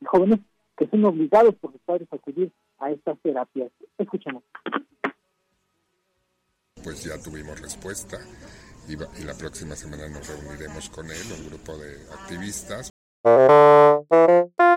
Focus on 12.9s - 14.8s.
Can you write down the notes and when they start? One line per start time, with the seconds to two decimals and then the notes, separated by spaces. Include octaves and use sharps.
13.25 A#2
13.37 C3
13.49 D3
14.12 E3
14.28 F3
14.60 F4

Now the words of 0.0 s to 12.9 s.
y jóvenes que son obligados por sus padres a acudir a estas terapias. Escuchemos. Pues ya tuvimos respuesta y, la próxima semana nos reuniremos con él, un grupo de activistas,